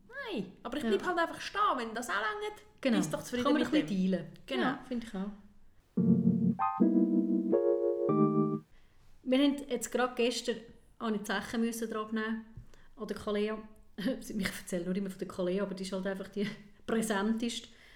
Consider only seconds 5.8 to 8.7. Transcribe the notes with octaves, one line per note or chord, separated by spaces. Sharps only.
G#2 C#3 F3 F#3 A3 A#3
G5 A5 C6 D#6
G3 A#3 B3 D#4 E4
F4 G#4 A#4 C#5
D#3 G#3 A3 D#4 G4 D6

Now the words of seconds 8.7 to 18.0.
Wir haben jetzt gerade gestern auch die Zechen müssen drauf nehmen an der Kalea. ich erzähle nur immer von der Kalea, aber die ist halt einfach die präsenteste.